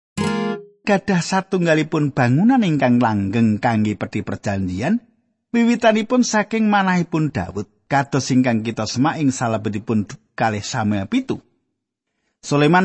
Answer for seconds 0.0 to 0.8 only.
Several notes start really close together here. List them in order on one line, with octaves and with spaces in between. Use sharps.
G#3 A#4 A#3 F4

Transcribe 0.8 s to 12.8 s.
gadah satunggalipun bangunan ingkang langgeng kangge peti perjanjian wiwitanipun saking manahipun Daud. kados ingkang kita semak ing salebetipun kalih Samuel pitu. Sulaiman